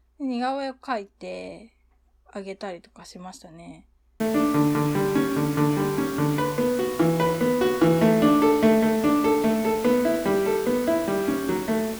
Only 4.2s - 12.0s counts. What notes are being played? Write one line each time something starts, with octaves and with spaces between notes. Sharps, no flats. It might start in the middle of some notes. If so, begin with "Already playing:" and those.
Already playing: A3
D4
D3
D3
G3
C#4
D3
D3
G3
C#4
D3
B4
B3
F#4
E3
B4
B3
F#4
E3
A3
D4
A4
A3
A3
D4
A4
A3
A4
B3
E4
G3
A4
B3
E4
G3
C#4
F#3
A3